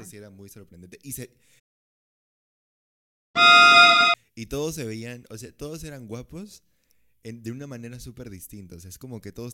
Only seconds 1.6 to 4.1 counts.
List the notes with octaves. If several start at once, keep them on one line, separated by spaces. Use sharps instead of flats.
F5 D#6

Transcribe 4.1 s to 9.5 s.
y todos se veían, o sea, todos eran guapos de una manera súper distinta. O sea, es como que todos